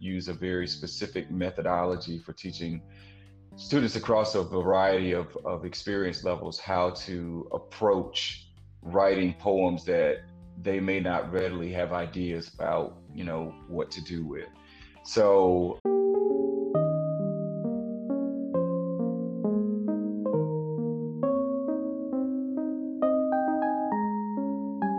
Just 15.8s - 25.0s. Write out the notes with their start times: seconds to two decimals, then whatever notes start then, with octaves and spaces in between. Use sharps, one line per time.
15.85 A#3 G4
16.14 G#4
16.30 C#4
16.75 D#3 D#5
17.19 G3
17.65 A#3
18.10 C#4
18.54 F3 C5
19.00 A#3
19.44 G#3
19.88 D#4
20.26 C5
20.33 D#3 A#4
20.78 A#3
21.23 C4 C#5
21.68 D#4
22.13 C4
22.57 D#4
23.02 C4 D#5
23.32 G5
23.48 D#4
23.62 G#5
23.92 G#3 A#5
24.37 C#4
24.82 G3 G#5